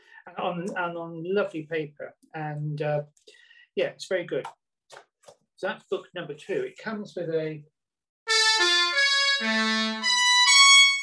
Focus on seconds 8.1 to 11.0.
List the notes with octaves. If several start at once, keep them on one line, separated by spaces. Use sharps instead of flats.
A4
F4
C#5
A3
B5
C#6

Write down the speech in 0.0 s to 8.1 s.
On, and on lovely paper. And uh, yeah, it's very good. So that's book number two. It comes with a